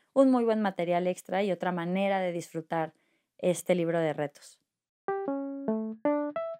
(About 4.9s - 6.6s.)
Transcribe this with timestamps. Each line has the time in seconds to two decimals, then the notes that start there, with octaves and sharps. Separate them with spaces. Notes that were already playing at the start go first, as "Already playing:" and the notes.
5.08 G4
5.28 C#4
5.68 A3
6.05 D4
6.36 E5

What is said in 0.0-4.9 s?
un muy buen material extra y otra manera de disfrutar este libro de retos.